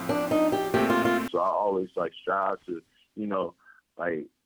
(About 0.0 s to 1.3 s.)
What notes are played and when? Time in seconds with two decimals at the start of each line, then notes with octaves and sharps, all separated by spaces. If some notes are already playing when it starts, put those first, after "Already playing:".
Already playing: A2 F3 C4 F4
0.09 D4
0.31 D#4
0.52 G4
0.74 A#2 A3 C4 G4
0.90 F4
1.05 F4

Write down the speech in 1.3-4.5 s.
So I always like strive to you know like